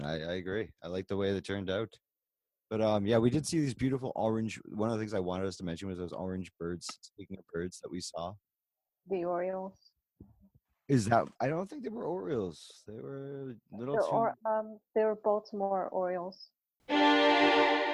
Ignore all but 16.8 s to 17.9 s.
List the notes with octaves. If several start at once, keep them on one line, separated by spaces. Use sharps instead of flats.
D4 F4 G4 A#4